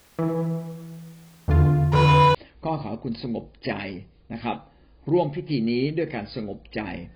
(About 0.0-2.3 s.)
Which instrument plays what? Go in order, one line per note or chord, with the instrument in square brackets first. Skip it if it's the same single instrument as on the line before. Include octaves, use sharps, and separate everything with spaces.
[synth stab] E3
E2 D3 F4
[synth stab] F2 D3 [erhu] B4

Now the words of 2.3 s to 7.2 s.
ก็ขอคุณสงบใจนะครับร่วมพิธีนี้ด้วยการสงบใจ